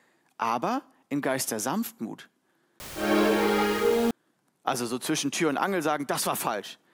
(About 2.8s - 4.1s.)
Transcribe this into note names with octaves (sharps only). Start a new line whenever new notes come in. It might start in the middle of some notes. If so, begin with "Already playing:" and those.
G#3 D#4 F4 A4 C#5 G5
G#4 A#4
A#3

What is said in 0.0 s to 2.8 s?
aber im Geist der Sanftmut.